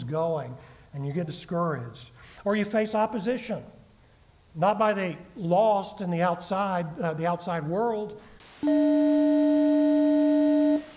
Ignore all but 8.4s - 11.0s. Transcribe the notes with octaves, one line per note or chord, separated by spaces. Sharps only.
D4 D#5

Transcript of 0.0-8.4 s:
going, and you get discouraged. Or you face opposition, not by the lost in the outside, uh, the outside world,